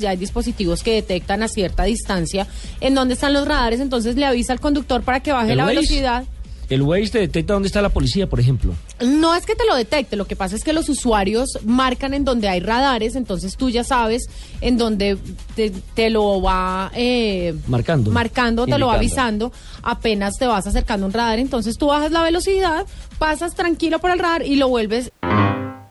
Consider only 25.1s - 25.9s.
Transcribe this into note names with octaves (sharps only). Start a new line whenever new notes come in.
F2
G#2
G2
C3